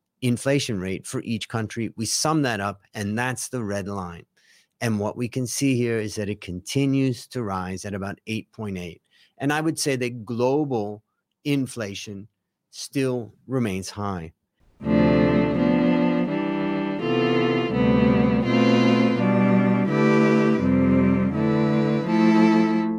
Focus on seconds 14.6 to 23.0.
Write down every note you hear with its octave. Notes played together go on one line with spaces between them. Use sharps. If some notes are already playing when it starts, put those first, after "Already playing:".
D2 C3 F3 A3 D4
F3 B3 D4
E3 G3 D4
C3 E3 B3 F4 A4
D2 C3 G3 B3
B2 A3 C4 F4 B4
B2 G3 D4
D3 A3 E4 G4 B4
F2 C3 G3 C4
D3 A3 E4 B4
F3 A3 E4 A4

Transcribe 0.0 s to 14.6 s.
inflation rate for each country. We sum that up, and that's the red line. And what we can see here is that it continues to rise at about 8.8. And I would say that global inflation still remains high.